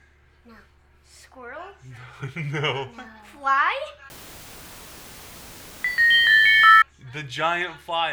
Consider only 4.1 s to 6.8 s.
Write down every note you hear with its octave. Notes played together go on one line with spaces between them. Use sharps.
B6
A#6
G7
A6
C#7
E6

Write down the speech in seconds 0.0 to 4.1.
No. Squirrel? no. Fly?